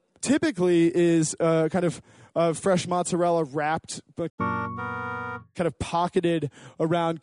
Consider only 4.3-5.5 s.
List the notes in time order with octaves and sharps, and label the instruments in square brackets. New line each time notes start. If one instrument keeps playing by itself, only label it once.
[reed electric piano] F#2 A#2 C#6 [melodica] D4 A#4
[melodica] B3 A#4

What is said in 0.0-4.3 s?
typically is uh, kind of uh, fresh mozzarella wrapped, but